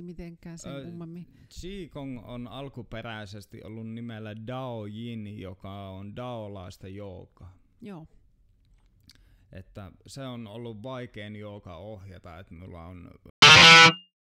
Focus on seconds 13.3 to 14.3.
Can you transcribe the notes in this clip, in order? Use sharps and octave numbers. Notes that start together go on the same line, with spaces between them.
D3
D#3
F2
E3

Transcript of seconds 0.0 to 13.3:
mitenkään sen uh, kummemmin? Qigong on alkuperäisesti ollut nimellä Dao Yin, joka on daolaista joogaa. Joo. Että se on ollut vaikein jooga ohjata, että minulla on